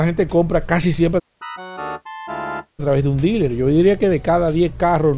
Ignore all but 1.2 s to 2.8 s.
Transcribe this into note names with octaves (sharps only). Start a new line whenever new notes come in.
A#5 B5 D#6 E6 F#6
F#3 F#5
D#2 D4 F#4 A4 D#6 F6
A5 C6
D2 G#3 E4 F4 F5 A5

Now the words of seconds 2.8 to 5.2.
a través de un dealer. Yo diría que de cada 10 carros